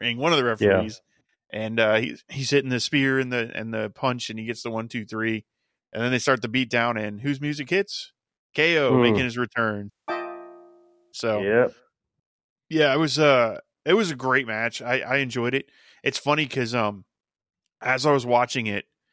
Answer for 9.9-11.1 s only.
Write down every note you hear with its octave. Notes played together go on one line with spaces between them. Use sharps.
F4 D#5 E5 G5 A5 D6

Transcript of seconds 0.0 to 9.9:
ring. One of the referees, and uh, he's he's hitting the spear and the and the punch, and he gets the one, two, three, and then they start the beat down. And whose music hits? KO Hmm. making his return.